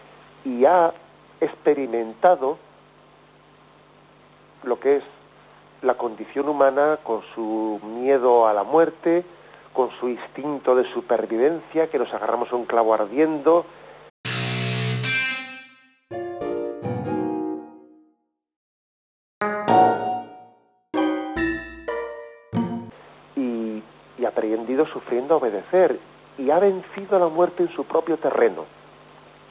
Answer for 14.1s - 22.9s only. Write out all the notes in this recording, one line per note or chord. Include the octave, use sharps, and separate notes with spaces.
B1
C4
F4 C#5 D5 F5
D4 F4 G#4 A#4 D5
G2 A#2 C#3 F3 B3 G5
A#3 D#4 F#4 C5 G5 G#5
G#3
A#1 A2 A#4 F#5
D#4 F#4 C5 C#5 G5 B5
A#1 E4 A6 A#6 E7
A#4 D5 B5
A2 F3 A#3